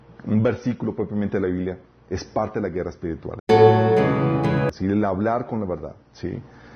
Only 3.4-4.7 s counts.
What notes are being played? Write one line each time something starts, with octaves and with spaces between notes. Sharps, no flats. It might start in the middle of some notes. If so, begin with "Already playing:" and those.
A2 F#3 F#4 A4
E2 C#3 E3 G#3
E2 C#3 E3 G#3